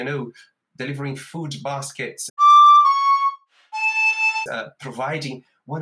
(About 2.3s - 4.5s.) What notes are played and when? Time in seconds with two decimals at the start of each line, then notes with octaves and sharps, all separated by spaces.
2.38 D6
2.84 C#6
3.73 A5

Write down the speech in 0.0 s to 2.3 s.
know, delivering food baskets,